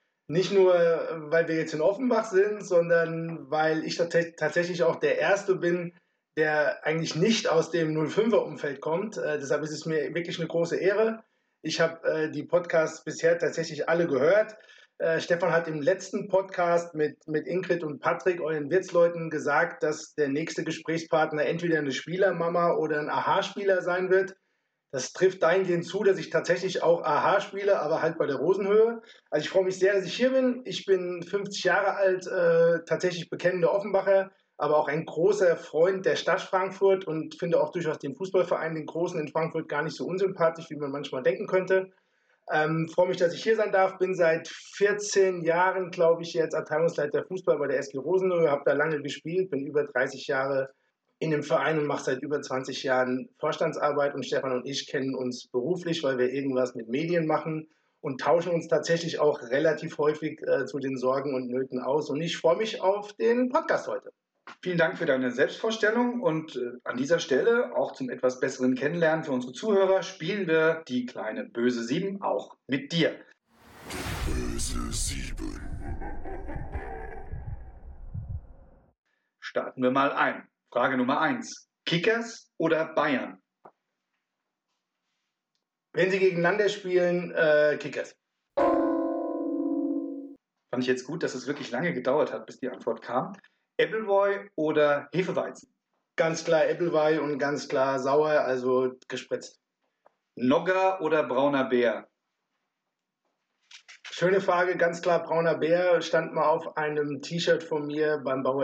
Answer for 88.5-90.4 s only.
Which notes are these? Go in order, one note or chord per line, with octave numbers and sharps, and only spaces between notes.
C#4 D4 E4 F4 B4 C5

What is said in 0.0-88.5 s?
nicht nur, weil wir jetzt in Offenbach sind, sondern weil ich tatsächlich auch der Erste bin, der eigentlich nicht aus dem 05er-Umfeld kommt. Äh, deshalb ist es mir wirklich eine große Ehre. Ich habe äh, die Podcasts bisher tatsächlich alle gehört. Äh, Stefan hat im letzten Podcast mit, mit Ingrid und Patrick, euren Wirtsleuten, gesagt, dass der nächste Gesprächspartner entweder eine Spielermama oder ein Aha-Spieler sein wird. Das trifft dahingehend zu, dass ich tatsächlich auch Aha spiele, aber halt bei der Rosenhöhe. Also ich freue mich sehr, dass ich hier bin. Ich bin 50 Jahre alt, äh, tatsächlich bekennender Offenbacher, aber auch ein großer Freund der Stadt Frankfurt und finde auch durchaus den Fußballverein, den Großen in Frankfurt, gar nicht so unsympathisch, wie man manchmal denken könnte. Ähm, freue mich, dass ich hier sein darf. Bin seit 14 Jahren, glaube ich, jetzt Abteilungsleiter Fußball bei der SG Rosenhöhe. Habe da lange gespielt, bin über 30 Jahre in dem Verein und mache seit über 20 Jahren Vorstandsarbeit. Und Stefan und ich kennen uns beruflich, weil wir irgendwas mit Medien machen und tauschen uns tatsächlich auch relativ häufig äh, zu den Sorgen und Nöten aus. Und ich freue mich auf den Podcast heute. Vielen Dank für deine Selbstvorstellung und äh, an dieser Stelle auch zum etwas besseren Kennenlernen für unsere Zuhörer spielen wir die kleine böse 7 auch mit dir. Böse 7. Starten wir mal ein. Frage Nummer 1. Kickers oder Bayern? Wenn sie gegeneinander spielen, äh, Kickers.